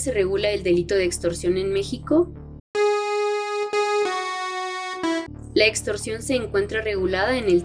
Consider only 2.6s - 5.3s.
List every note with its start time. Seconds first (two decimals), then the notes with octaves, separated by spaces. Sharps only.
2.75 G#4
3.72 G#4
4.05 F#4
5.03 E4